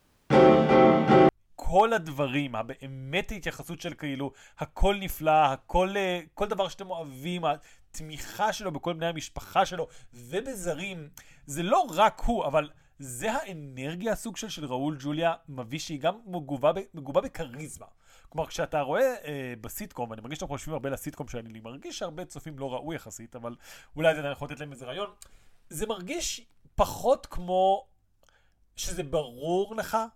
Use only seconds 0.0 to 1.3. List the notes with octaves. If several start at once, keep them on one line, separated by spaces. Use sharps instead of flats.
D#3 F#3 A3 C4 G4
D#3 F#3 A3 C4 G4
D#3 F#3 A3 C4 G4